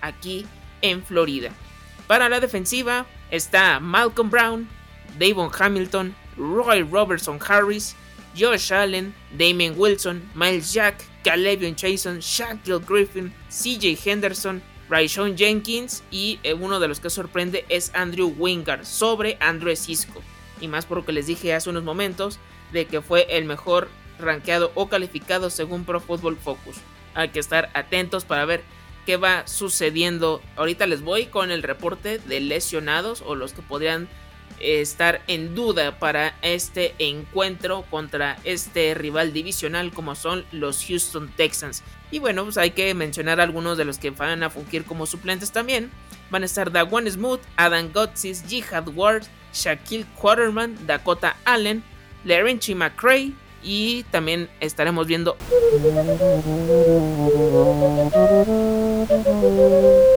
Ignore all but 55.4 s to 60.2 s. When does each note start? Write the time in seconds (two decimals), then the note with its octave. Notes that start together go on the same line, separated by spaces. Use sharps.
55.51 B4
55.61 A#4
55.71 D3 A4
55.83 A#4
55.87 D#3
55.95 D#5
56.04 E3 D5
56.19 F3 C#5
56.31 D#3
56.44 D#3
56.56 E3
56.68 F3 B4
56.85 E3
57.00 D#3
57.16 D3
57.26 A4
57.32 D3
57.38 A#4
57.49 C#3 B4
57.64 D3 C5
57.81 C#5
57.97 D5
58.13 F#3 D#5
58.28 G3
58.45 A3
59.09 A3 D5
59.25 G#3 C#5
59.42 G3 B4
59.57 C5
59.70 C#5
59.82 C5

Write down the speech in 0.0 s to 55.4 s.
aquí en Florida. Para la defensiva está Malcolm Brown, Davon Hamilton, Roy Robertson Harris, Josh Allen, Damien Wilson, Miles Jack, Calevion Chason, Shaquille Griffin, CJ Henderson, Raishon Jenkins y eh, uno de los que sorprende es Andrew Wingard sobre Andrew Cisco. Y más por lo que les dije hace unos momentos de que fue el mejor rankeado o calificado según Pro Football Focus. Hay que estar atentos para ver qué va sucediendo. Ahorita les voy con el reporte de lesionados o los que podrían estar en duda para este encuentro contra este rival divisional como son los Houston Texans. Y bueno, pues hay que mencionar algunos de los que van a fungir como suplentes también. Van a estar Dawan Smooth, Adam Gotsis, Jihad Ward, Shaquille Quarterman, Dakota Allen, Larenchi McCray y también estaremos viendo